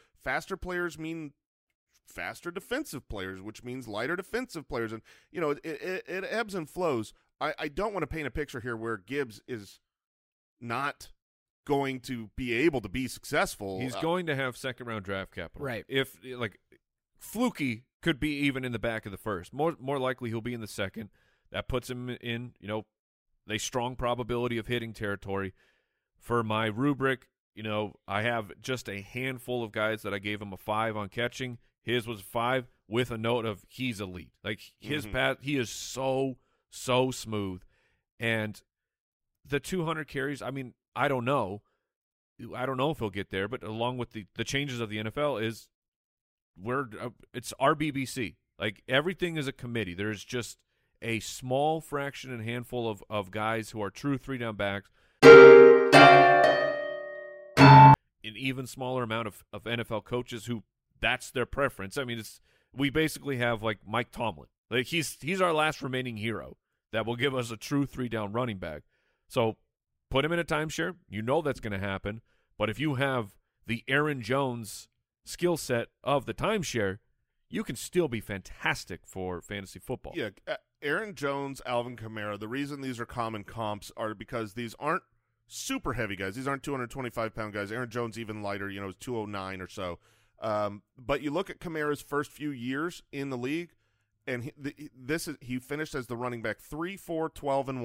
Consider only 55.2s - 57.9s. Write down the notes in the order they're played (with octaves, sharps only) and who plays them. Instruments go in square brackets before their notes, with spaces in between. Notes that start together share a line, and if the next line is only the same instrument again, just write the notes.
[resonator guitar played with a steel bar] C4 G4 G#4 A#4 D#5
F#4 C5 D5 F5 G5
D#5
F2 C#3 G#3 A5